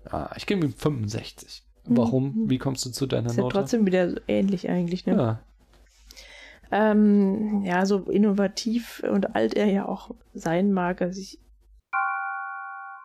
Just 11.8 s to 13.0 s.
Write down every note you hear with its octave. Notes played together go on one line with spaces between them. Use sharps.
G5 C6 C#6 F6 F#6 D7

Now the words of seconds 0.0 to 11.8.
Ah, ich gebe ihm 65. Warum? Mhm. Wie kommst du zu deiner ist Note? Ja trotzdem wieder so ähnlich eigentlich, ne? Ja. Ähm, ja, so innovativ und alt er ja auch sein mag, also ich